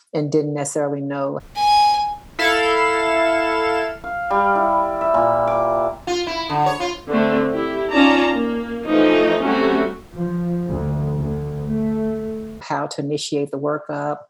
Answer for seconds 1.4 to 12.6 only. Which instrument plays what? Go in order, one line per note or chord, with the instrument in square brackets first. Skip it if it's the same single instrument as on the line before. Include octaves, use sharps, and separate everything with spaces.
[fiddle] G#5
[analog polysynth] E4 A4 F5 E7
[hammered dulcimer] F5
G3
E4
E5
A#2
D6
[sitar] F4
E4
D3
C#5
F4
[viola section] D3 A3 C4
E4 G4
C#4 D#4 F4 D5 A5 A#5
A#3
E3 F3 A3 D#4
F#3 G3 A3 C4 C#4 F#4
[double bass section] F3
D2
D2
A3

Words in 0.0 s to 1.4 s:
and didn't necessarily know